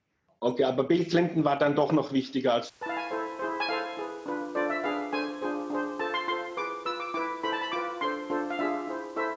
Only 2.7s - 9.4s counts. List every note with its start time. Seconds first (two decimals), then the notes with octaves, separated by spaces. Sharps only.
2.81 B4 A5
2.86 E4 F5
2.97 G#5
3.11 E4 A4 C5
3.39 E4 G#4 C5
3.60 G#5
3.69 E4 A4 C5 F5
3.97 E4 G#4 B4
4.26 D4 F4 B4
4.55 D4 F4 A4 C5 D5
4.70 E5
4.84 D4 G#4 B4 F5
5.13 D4 A4 C5 G#5
5.42 D4 F4 G#4 C5
5.70 D4 G#4 C5
5.99 F4 A4 C5 A5
6.14 C6
6.28 F4 A4 C5 C6
6.57 E4 G#4 B4 D6
6.85 F4 B4 E6
7.00 D6
7.14 E4 B4 D6
7.43 E4 A4 C5 B5
7.52 A5
7.61 B5
7.72 F4 B4 D6
8.01 D4 A4 C5 C6
8.30 D4 F4 A4 C5
8.50 F5
8.59 D4 F4 G#4 E5
8.87 E4 G#4 C5
9.16 E4 A4 C5 E5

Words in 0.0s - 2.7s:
Okay, aber Bill Clinton war dann doch noch wichtiger als